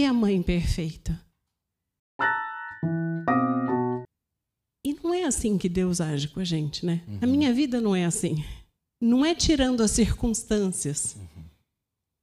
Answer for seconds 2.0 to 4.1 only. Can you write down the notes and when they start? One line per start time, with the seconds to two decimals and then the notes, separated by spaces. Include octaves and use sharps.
2.19 A5 A#5 E6 F#6 A6 A#6
2.83 E3
3.28 B2 C4 F5 D6 D#6 A#6
3.68 B2 F#4 A5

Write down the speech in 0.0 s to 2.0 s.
a mãe perfeita.